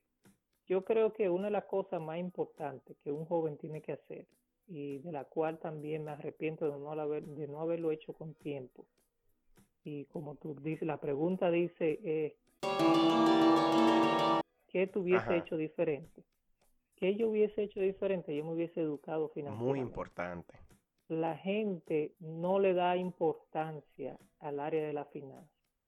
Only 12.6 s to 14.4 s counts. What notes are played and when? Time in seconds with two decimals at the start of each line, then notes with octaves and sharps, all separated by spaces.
12.63 G3 C#5
12.79 E3
12.94 E3 D5
13.10 A#3
13.26 G3 D5
13.41 E3
13.56 E3 C#5
13.72 A#3
13.78 A4
13.87 G3 A#4
14.03 E3 C#5
14.19 E3 D5